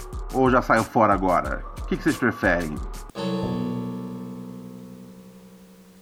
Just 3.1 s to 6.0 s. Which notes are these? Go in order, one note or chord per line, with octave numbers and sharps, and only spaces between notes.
C2 F#3 A4
B2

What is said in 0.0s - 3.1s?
Ou já saiu fora agora? O que, que vocês preferem?